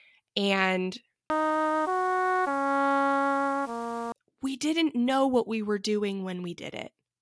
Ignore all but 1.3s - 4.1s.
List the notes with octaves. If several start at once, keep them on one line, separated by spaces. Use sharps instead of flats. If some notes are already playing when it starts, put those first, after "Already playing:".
Already playing: D#4
F#4
C#4
A#3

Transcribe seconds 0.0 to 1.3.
And